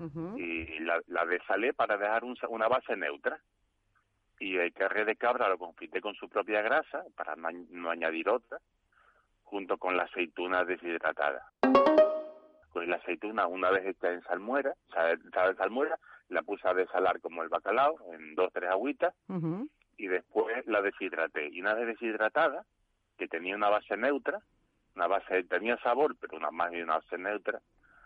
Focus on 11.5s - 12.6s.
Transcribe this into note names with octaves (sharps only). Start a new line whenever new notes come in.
C4
C#5
D#4
D#5